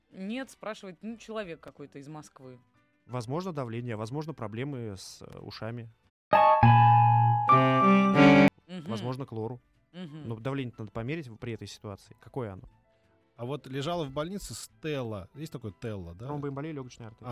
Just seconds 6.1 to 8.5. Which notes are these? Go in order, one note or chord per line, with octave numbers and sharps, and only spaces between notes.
D#5 G#5 A5 C#6
A#2 G#5 A5 B5
C3 D6
G3
D3 G3 C#4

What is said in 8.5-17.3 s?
Мгм, возможно, клору. мгм. Но давление надо померить при этой ситуации. Какое оно? А вот лежала в больнице Стелла. Есть такое Телла, да? Тромбоэмболия легочной артерии.